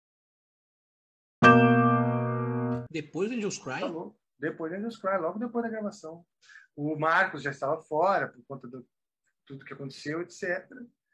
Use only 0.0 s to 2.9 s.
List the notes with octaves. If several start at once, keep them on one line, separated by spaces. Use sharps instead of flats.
B2 A#3 D6 G6 E7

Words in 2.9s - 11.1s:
Depois do Angels Cry? Falou. Depois do Angels Cry, logo depois da gravação. O Marcos já estava fora por conta de tudo que aconteceu, etc.